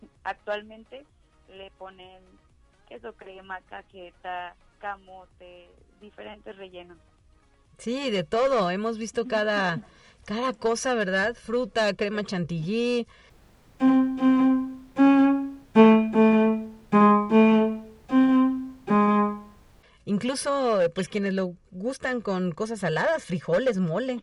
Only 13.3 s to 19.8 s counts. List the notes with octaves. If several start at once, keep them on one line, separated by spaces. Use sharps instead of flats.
C4
C4
C#4
A3
A3
G#3
A3
C4
G#3